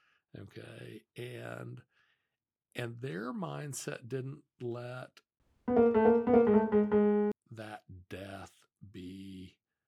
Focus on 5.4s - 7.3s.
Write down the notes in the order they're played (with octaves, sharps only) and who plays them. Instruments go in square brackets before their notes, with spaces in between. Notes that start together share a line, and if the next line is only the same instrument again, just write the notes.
[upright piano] B3
A#3
A3
A#3
B3
A#3
G#3
A3
G#3
G#3